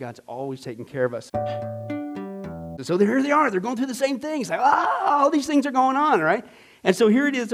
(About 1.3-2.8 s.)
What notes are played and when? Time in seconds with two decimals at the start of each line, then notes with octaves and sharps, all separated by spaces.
1.34 A2 D5 F#5
1.62 A2
1.90 D4
2.16 G3
2.44 E2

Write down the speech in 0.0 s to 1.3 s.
God's always taken care of us.